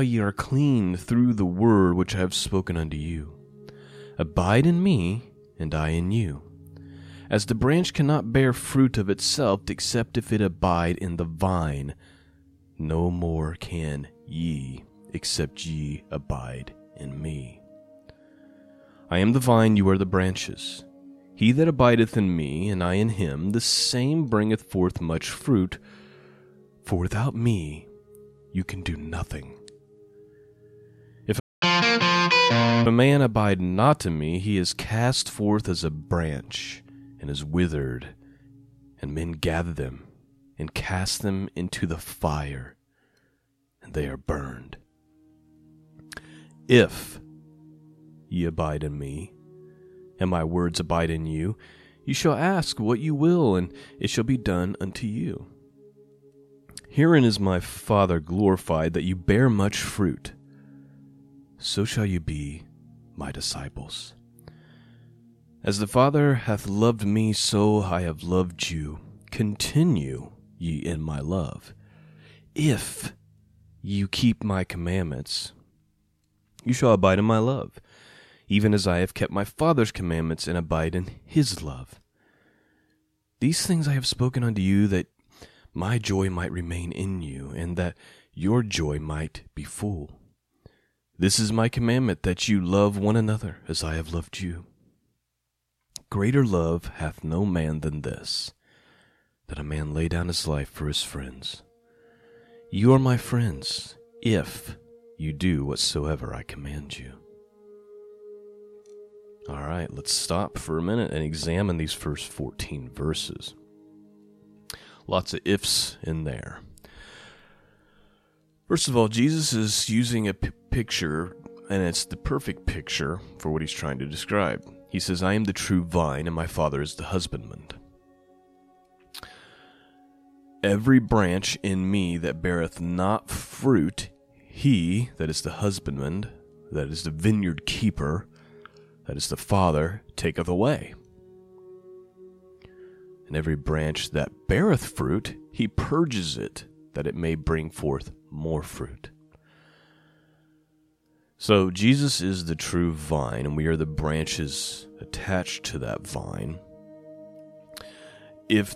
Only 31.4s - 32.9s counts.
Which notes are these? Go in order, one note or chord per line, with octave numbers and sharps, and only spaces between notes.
F3
A#3
F3
B4
A#2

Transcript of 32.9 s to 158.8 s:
a man abide not in me, he is cast forth as a branch, and is withered, and men gather them, and cast them into the fire, and they are burned. If ye abide in me, and my words abide in you, you shall ask what you will, and it shall be done unto you. Herein is my Father glorified, that you bear much fruit. So shall you be my disciples. As the Father hath loved me, so I have loved you. Continue ye in my love. If you keep my commandments, you shall abide in my love even as I have kept my Father's commandments and abide in his love. These things I have spoken unto you, that my joy might remain in you, and that your joy might be full. This is my commandment that you love one another as I have loved you. Greater love hath no man than this, that a man lay down his life for his friends. You are my friends, if you do whatsoever I command you. All right, let's stop for a minute and examine these first 14 verses. Lots of ifs in there. First of all, Jesus is using a p- picture, and it's the perfect picture for what he's trying to describe. He says, I am the true vine, and my Father is the husbandman. Every branch in me that beareth not fruit, he, that is the husbandman, that is the vineyard keeper, that is the Father, taketh away. And every branch that beareth fruit, he purges it, that it may bring forth more fruit. So Jesus is the true vine, and we are the branches attached to that vine. If